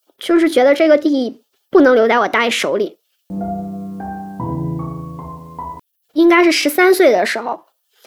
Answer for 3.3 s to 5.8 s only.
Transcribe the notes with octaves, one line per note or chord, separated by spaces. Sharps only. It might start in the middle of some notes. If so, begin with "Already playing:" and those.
Already playing: G2 E3
F5
G5
E2 C#3 E3 B5
C#6
C6
B5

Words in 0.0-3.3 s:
就是觉得这个地不能留在我大爷手里，